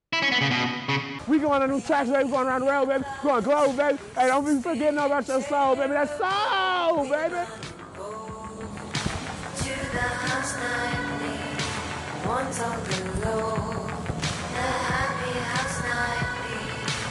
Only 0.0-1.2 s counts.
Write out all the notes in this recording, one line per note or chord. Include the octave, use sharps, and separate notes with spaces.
E4
C#4
B3
C#3
B2
C#3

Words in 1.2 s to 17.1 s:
We going on a new tracks, baby. We going around the rail, baby. We going globe, baby. Hey, don't be forgetting about your soul, baby. That's soul, baby. One down below, the happy house nightly.